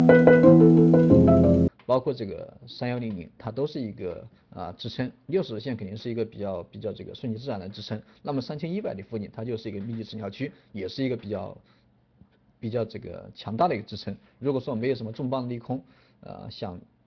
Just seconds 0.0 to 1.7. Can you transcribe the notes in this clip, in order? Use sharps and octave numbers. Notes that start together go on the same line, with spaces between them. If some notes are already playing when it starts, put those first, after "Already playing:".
Already playing: E3 B3 E4
B4
B4
E3 B3 E4 C5
A4
A4
B4
F2 C3 E3 G#3 C5
E5
D5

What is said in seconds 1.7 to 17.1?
包括这个三幺零零，它都是一个啊支撑，六十日线肯定是一个比较比较这个顺其自然的支撑。那么三千一百的附近，它就是一个密集成交区，也是一个比较比较这个强大的一个支撑。如果说没有什么重磅利空，呃，想